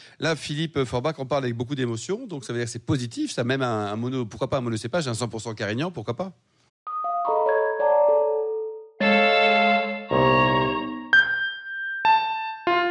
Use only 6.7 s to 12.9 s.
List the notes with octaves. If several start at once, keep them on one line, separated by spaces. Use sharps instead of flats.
D#6
F5
A4 D#5 A#5 B5 C#6
C#5 C#6 G#6
C#5 D5 F#5 A5 A#5
A4
G#3 A4 C#5 F5 E6 A6
C2 A#2 B3 D#4 C#5 A#5
G6
A5
F4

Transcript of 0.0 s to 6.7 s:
là, Philippe Forbach en parle avec beaucoup d'émotion, donc ça veut dire que c'est positif. Ça même un, mono, pourquoi pas un monocépage, un 100% Carignan, pourquoi pas?